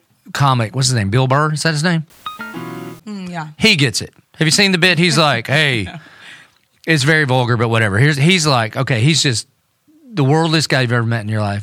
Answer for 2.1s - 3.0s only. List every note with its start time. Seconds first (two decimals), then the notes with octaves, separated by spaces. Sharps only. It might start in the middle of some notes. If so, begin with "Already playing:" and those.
2.26 D#6
2.39 A3 D#4 F6
2.54 B2 E3 F#3 C#4 F4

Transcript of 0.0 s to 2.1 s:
comic. What's his name? Bill Burr. Is that his name?